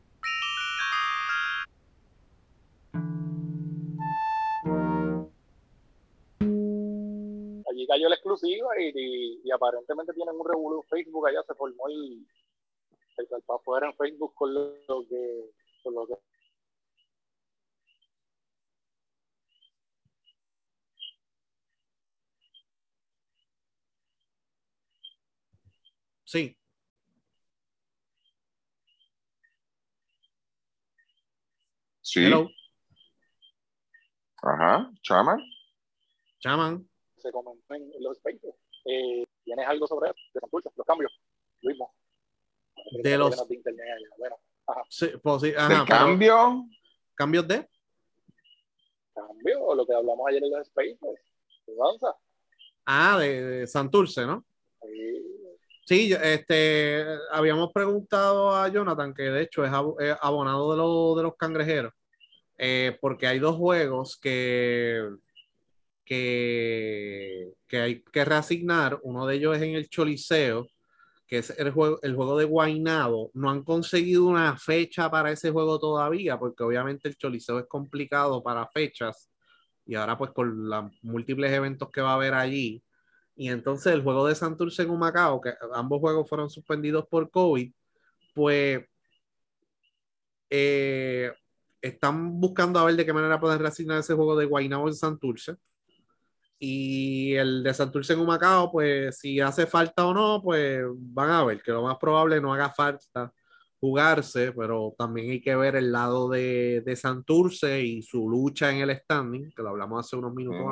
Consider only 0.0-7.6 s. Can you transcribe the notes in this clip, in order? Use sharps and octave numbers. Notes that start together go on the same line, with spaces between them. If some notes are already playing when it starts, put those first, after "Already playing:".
E6 A#6 D7 D#7 F7
D6 E7 F7 G7
F#6 D7
C#6 G6 G#6 D#7
D6 D#6 C7
F6 G#6 E7
D3 E3
A5
D#2 D#3 F3 A#4
G#3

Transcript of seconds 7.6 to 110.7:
Allí cayó la exclusiva y, y, y aparentemente tienen un revuelo en Facebook. Allá se formó el, el para afuera en Facebook con lo, que. Con lo que Sí. Sí. Hello. Ajá, Chaman. Chaman. se comentó en los países. Eh, ¿Tienes algo sobre eso? De los cambios. Lo mismo. De los. De internet allá. Bueno, ajá. Sí, pues sí, ajá, ¿De pero- cambio? ¿Cambios de? Cambio, lo que hablamos ayer en los países. Mudanza. Ah, de, de Santurce, ¿no? Sí. Este, habíamos preguntado a Jonathan, que de hecho es, abo- es abonado de, los de los cangrejeros, eh, porque hay dos juegos que, que, que hay que reasignar. Uno de ellos es en el Choliseo, que es el juego, el juego de Guaynabo. No han conseguido una fecha para ese juego todavía, porque obviamente el Choliseo es complicado para fechas. Y ahora pues con los múltiples eventos que va a haber allí. Y entonces el juego de Santurce en Humacao, que ambos juegos fueron suspendidos por COVID, pues eh, están buscando a ver de qué manera pueden reasignar ese juego de Guaynabo en Santurce. Y el de Santurce en Humacao, pues si hace falta o no, pues van a ver que lo más probable no haga falta jugarse, pero también hay que ver el lado de, de Santurce y su lucha en el standing, que lo hablamos hace unos minutos Mm.